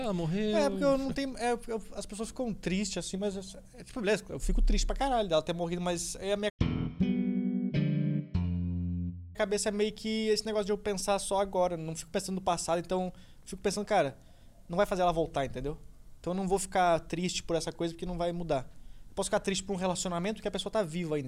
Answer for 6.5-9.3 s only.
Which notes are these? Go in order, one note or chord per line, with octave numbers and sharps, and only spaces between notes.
E1 E2 A2 D3
F#3 G3 B3
D3 F3 G3 G#3
F2